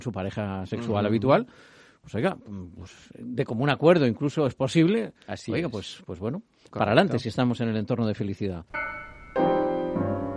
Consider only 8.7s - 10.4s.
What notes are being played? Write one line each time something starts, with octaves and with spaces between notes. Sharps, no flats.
E6 F#6 C7 C#7
F3 G3 C4 D#4 G4 C5
G2 C#4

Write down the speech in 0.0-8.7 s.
su pareja sexual habitual, pues oiga, pues, de común acuerdo incluso es posible. Así oiga, es. pues, pues bueno, para adelante si estamos en el entorno de felicidad.